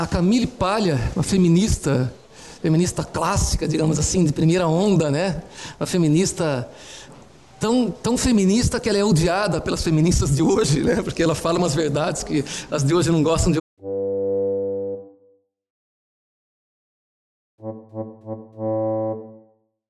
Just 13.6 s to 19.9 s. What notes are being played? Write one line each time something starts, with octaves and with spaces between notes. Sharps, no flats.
G2
A2
A2
A2
A2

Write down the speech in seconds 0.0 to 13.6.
a Camille Palha, uma feminista, feminista clássica, digamos assim, de primeira onda, né? Uma feminista tão, tão feminista que ela é odiada pelas feministas de hoje, né? Porque ela fala umas verdades que as de hoje não gostam de